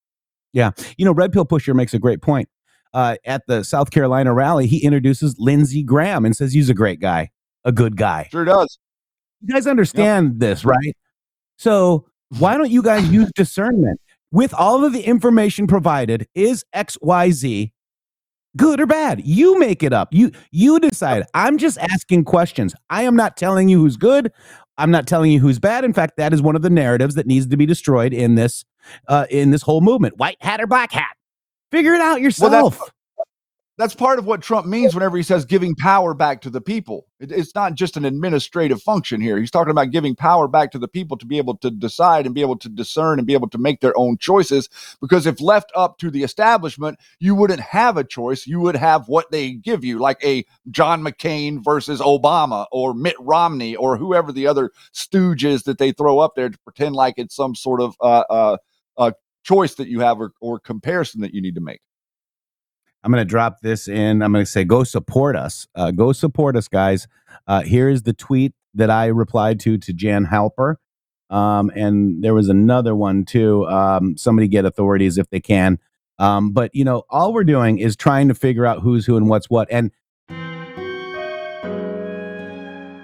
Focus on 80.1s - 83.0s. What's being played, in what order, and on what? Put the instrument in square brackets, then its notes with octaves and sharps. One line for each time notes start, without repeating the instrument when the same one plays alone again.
[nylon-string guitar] E3 [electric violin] C4
[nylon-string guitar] F#4 [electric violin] C#6 G6
[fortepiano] D#5 F5
[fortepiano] F#2 G#3 [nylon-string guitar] B4
[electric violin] G#5
[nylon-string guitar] C#4